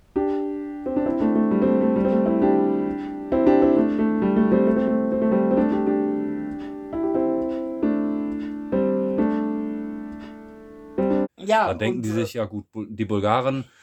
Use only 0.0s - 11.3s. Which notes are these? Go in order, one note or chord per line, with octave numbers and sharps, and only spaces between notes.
D4 G4
C4
D4
C4 E4
A3 D4
A3
G3
C4
A3
A3
G3
C4
A3
C4 E4
D4 G4
C4 E4
D4 G4
C4 E4
A3 D4
A3
G3
A3
G3 C4
A3
C4
A3
C4
A3
G3 C4
C4
A3 D4
D4 G4
D4 G4
E4
G4
C4 E4
A3 D4
G3 C4
A3 D4
G3 C4
D4